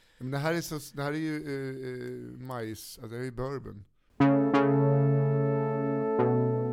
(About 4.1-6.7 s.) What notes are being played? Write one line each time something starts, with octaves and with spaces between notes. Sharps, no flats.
C#3 A3 C#4 A4
C#3
B2